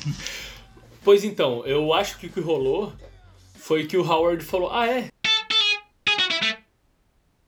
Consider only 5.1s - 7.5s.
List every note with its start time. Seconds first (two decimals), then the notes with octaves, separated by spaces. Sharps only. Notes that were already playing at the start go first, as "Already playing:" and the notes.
5.25 A4
5.51 A4
5.60 G#4
6.08 G#4
6.19 F#4
6.31 E4
6.43 A3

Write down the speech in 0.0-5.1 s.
Pois então, eu acho que o que rolou foi que o Howard falou: Ah, é?